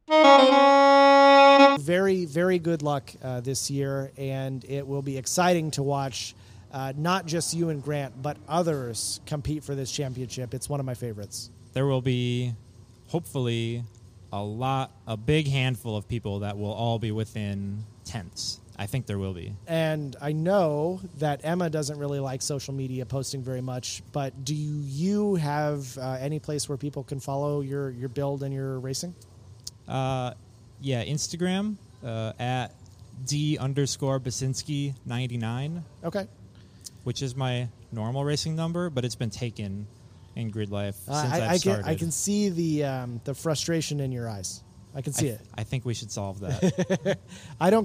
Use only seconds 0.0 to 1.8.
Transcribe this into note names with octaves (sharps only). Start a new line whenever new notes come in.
D#4
C#4
C4
C#4
C#4